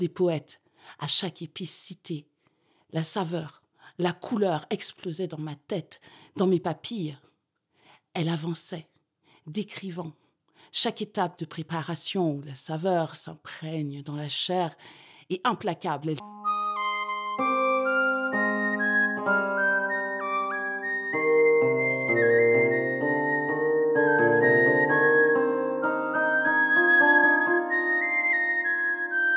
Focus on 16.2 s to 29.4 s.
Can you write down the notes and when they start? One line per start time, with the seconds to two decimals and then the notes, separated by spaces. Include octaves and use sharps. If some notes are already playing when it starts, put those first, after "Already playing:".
Already playing: G#3
16.45 D#6
16.76 C6
17.07 C6
17.38 C4 D6
17.85 F6
18.32 G#3 A#6
18.79 G#6
19.17 G#3
19.26 G3 F6
19.58 G6
19.89 A#6
20.20 D6
20.51 G#6
20.82 A#6
21.13 D#3 C7
21.45 C7
21.61 C3
21.76 C7
22.08 A#2 C7
22.16 A#6
22.22 G#6
22.30 A#6
22.39 C7
22.54 C3
22.70 A#6
23.01 D3
23.48 D#3
23.95 D3 G#6
24.07 G6
24.18 A#2 G#6
24.31 G#6
24.42 C3 A#6
24.66 D3
24.89 D#3 G#6
25.35 C4
25.83 D#4 F6
26.14 D#4 G6
26.45 D#4 G#6
26.76 F4
27.00 D4
27.23 D#4
27.47 F4
27.71 A#6
28.01 C7
28.33 A#6
28.64 G#6
29.11 G6